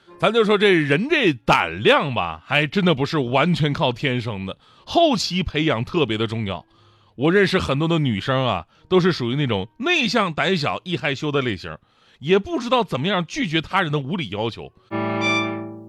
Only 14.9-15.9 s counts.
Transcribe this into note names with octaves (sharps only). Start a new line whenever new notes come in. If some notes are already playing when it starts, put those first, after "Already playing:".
Already playing: A2 E3 G3
D6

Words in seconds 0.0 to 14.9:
咱就说这人这胆量吧，还真的不是完全靠天生的，后期培养特别的重要。我认识很多的女生啊，都是属于那种内向、胆小、易害羞的类型，也不知道怎么样拒绝他人的无理要求。